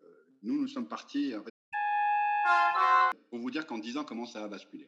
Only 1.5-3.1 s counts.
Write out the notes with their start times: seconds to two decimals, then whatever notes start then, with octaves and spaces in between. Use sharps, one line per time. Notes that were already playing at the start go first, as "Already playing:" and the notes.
1.73 G#5 A5
2.45 F4
2.75 F#4 C5 E6